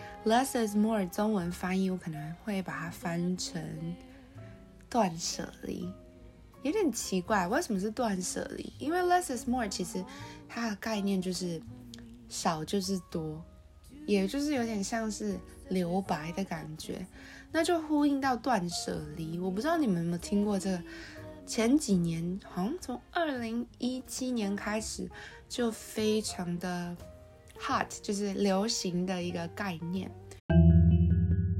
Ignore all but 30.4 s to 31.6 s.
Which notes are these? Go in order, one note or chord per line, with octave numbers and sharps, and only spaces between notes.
E2 E3 F3
G2
F3
G2
G2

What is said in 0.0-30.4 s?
less is more，中文翻译我可能会把它翻成 断舍离，有点奇怪，为什么是断舍离？因为 less is more，其实 它的概念就是。少就是多，也就是有点像是留白的感觉，那就呼应到断舍离。我不知道你们有没有听过这个，前几年好像从二零一七年开始就非常的 hot，就是流行的一个概念。